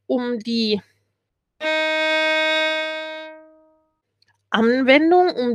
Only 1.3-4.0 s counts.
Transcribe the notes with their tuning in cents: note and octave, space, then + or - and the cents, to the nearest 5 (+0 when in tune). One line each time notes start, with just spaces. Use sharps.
D#4 +15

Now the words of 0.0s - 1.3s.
um die